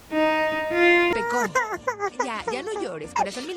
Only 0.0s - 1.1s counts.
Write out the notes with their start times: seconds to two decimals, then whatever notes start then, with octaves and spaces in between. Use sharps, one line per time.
0.12 D#4
0.72 F4